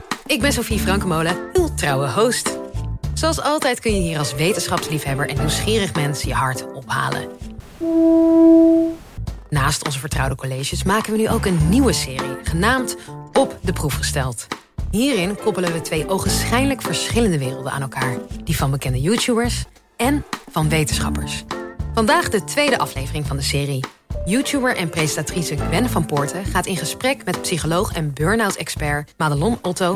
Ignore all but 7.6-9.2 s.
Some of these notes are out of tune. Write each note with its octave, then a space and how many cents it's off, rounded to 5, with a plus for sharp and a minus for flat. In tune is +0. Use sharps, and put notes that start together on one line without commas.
E4 -10